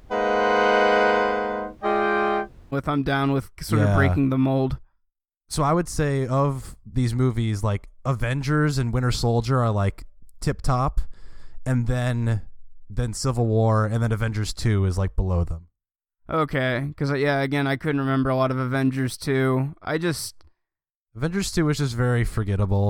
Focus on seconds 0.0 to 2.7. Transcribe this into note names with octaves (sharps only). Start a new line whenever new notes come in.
G#3 A#3 D#4 B4 C5 F#5
G#3 F4 D5 D#5 G5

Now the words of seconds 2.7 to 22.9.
with. I'm down with sort of breaking the mold. So I would say of these movies, like Avengers and Winter Soldier are like tip top, and then then Civil War, and then Avengers two is like below them. Okay, because uh, yeah, again, I couldn't remember a lot of Avengers two. I just Avengers two was just very forgettable.